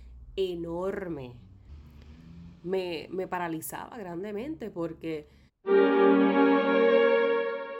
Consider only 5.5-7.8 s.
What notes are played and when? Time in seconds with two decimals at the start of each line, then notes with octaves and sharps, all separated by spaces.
5.67 G3 A#3 C#4 G4 A#4
6.12 A#4 C#5